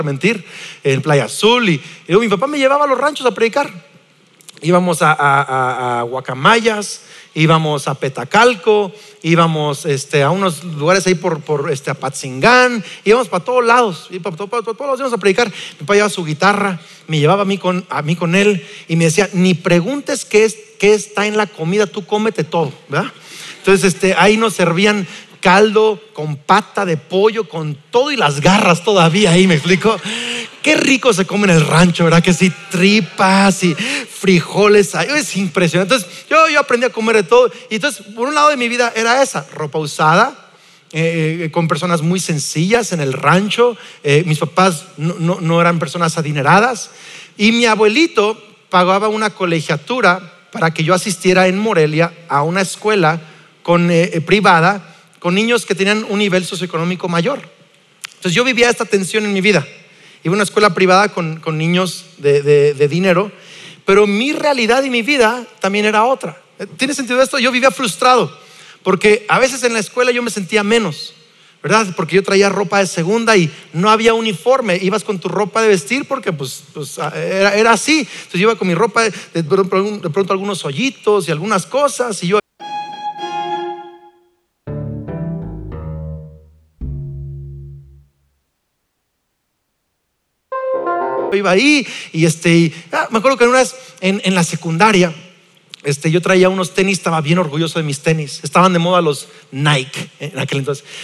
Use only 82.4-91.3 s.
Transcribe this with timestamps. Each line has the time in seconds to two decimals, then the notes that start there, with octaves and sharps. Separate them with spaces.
82.62 G#5
83.20 F4 G#5
84.67 D2 A2 D3
85.07 D2 E3 G3
85.42 G#1
85.72 D#2
86.81 C#2
90.52 C5
90.73 C#2
90.86 F4
91.00 C3
91.17 C#2